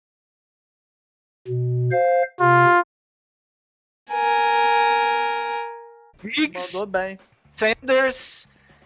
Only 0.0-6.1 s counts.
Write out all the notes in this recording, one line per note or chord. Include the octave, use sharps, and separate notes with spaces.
B2
C5 F5
C3 F4
A#4 G#5